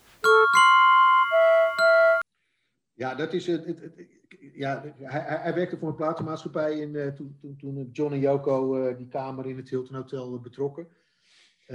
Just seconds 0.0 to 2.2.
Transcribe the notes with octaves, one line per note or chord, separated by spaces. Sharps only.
A4 C#6 F6
C6 F6 C7 F#7
E5
E5 F6